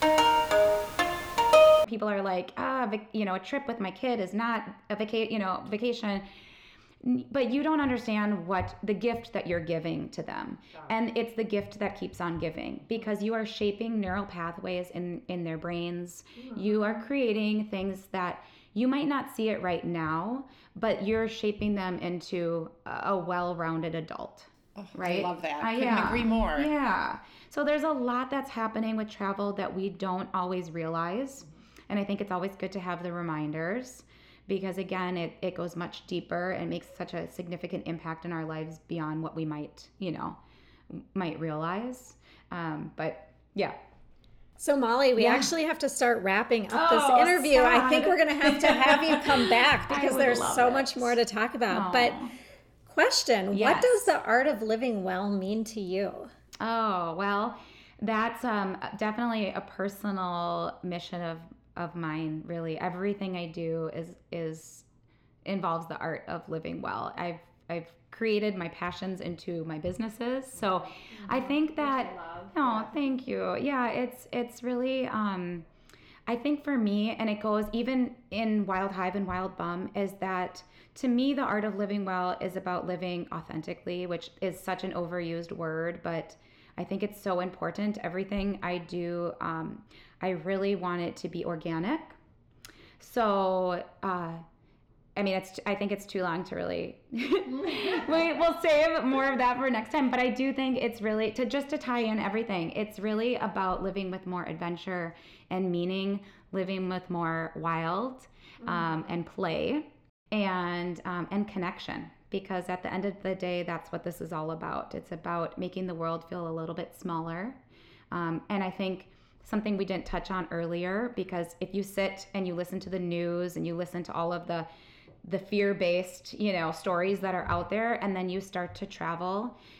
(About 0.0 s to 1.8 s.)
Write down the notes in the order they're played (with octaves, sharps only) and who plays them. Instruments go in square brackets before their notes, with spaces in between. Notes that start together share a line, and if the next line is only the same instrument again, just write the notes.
[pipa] D#4
A#4
G#3
F4
A#4
D#5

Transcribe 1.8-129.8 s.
people are like, ah, you know, a trip with my kid is not a vacation, you know, vacation but you don't understand what the gift that you're giving to them. And it's the gift that keeps on giving because you are shaping neural pathways in in their brains. You are creating things that you might not see it right now but you're shaping them into a well-rounded adult right I love that. Uh, Couldn't agree more. yeah. So there's a lot that's happening with travel that we don't always realize. And i think it's always good to have the reminders because again it, it goes much deeper and makes such a significant impact in our lives beyond what we might you know might realize um, but yeah So Mollie, we Yeah. actually have to start wrapping up Oh, this interview. I think we're going to have to have you come back because there's so it. much more to talk about. Aw. But question, what does the art of living well mean to you? Oh, well, that's um, definitely a personal mission of, of mine, really. Everything I do is is involves the art of living well. I've I've created my passions into my businesses. So I think that Oh, thank you. Yeah, it's it's really um I think for me, and it goes even in Wild Hive and Wild Bum, is that to me, the art of living well is about living authentically, which is such an overused word, but I think it's so important. Everything I do, um, I really want it to be organic. So, uh, I mean, it's. I think it's too long to really. we, we'll save more of that for next time. But I do think it's really to just to tie in everything. It's really about living with more adventure and meaning, living with more wild um, and play, and um, and connection. Because at the end of the day, that's what this is all about. It's about making the world feel a little bit smaller. Um, and I think something we didn't touch on earlier because if you sit and you listen to the news and you listen to all of the the fear-based you know stories that are out there and then you start to travel